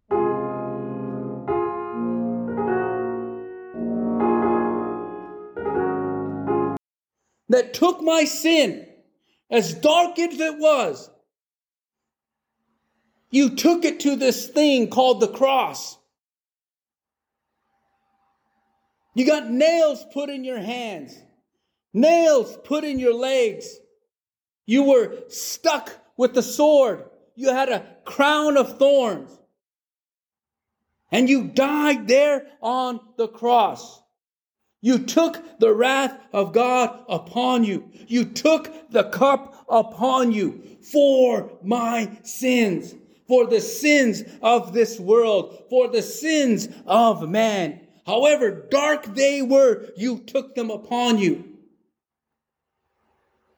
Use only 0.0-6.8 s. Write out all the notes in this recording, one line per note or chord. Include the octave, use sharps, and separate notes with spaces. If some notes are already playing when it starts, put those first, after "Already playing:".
C#2 C3 F3 G#3 F4 G#4
F4 G#4
A#1 A#2 F3 A#3
A#4
G#4
F#4 A#4
A#1 A#2 F#3 A#3 D#4
F4 G#4
F4 G#4
G#1 G#2 F#3 C#4 A#4
G#4
F#4 A#4
F4 G#4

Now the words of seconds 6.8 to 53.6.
that took my sin, as dark as it was. You took it to this thing called the cross. You got nails put in your hands, nails put in your legs. You were stuck with the sword. You had a crown of thorns. And you died there on the cross. You took the wrath of God upon you. You took the cup upon you for my sins, for the sins of this world, for the sins of man. However dark they were, you took them upon you.